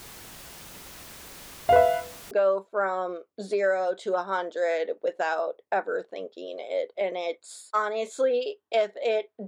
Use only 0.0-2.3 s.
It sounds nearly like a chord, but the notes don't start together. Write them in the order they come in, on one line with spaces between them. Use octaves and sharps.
F5 B4 E5